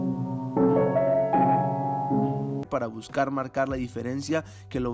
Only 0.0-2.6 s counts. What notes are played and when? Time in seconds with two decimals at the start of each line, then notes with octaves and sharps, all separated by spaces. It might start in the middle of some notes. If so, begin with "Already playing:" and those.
Already playing: C3 F#3
0.56 C#3 F#3 A4
0.76 C#5
0.95 E5
1.33 C#3 F#3 G#5
2.10 C#3 G#3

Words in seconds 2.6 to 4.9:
para buscar marcar la diferencia que lo